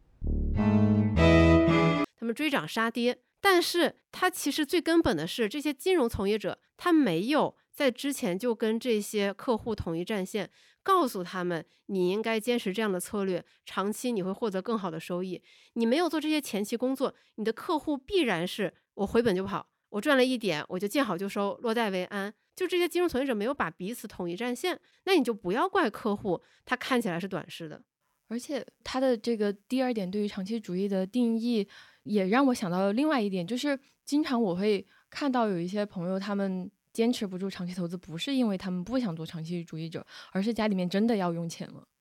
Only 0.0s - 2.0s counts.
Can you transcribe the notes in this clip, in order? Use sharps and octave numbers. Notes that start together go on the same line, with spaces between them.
D1
G#2 A3
E2 E4 B4 D#5
E3 D4 E4 G#4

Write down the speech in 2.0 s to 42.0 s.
他们追涨杀跌。”但是他其实最根本的是，这些金融从业者他没有在之前就跟这些客户统一战线。告诉他们，你应该坚持这样的策略，长期你会获得更好的收益。你没有做这些前期工作，你的客户必然是我回本就跑，我赚了一点我就见好就收，落袋为安。就这些金融从业者没有把彼此统一战线，那你就不要怪客户，他看起来是短视的。而且他的这个第二点对于长期主义的定义，也让我想到了另外一点，就是经常我会看到有一些朋友他们。坚持不住长期投资，不是因为他们不想做长期主义者，而是家里面真的要用钱了。